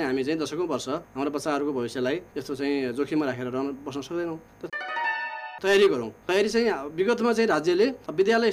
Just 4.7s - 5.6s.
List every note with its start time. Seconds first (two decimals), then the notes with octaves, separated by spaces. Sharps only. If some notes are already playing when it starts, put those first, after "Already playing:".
4.73 D5
4.80 F#5
4.88 D#5
4.96 A#5
5.04 A5